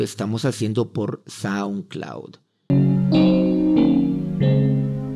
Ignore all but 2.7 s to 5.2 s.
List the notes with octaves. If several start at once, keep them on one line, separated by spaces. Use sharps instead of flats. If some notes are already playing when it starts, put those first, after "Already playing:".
Already playing: C#3 F#3 C#4
F#3 C4 D#4
D#3 F#3 A#3 C#4
C#3 G#3 C4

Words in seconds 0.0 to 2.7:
estamos haciendo por SoundCloud.